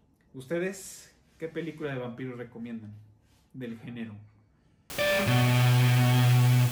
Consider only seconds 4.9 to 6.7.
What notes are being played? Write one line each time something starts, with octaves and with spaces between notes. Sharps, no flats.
G#3 D5
B2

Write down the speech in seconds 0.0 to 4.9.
¿Ustedes qué película de vampiros recomiendan? Del género.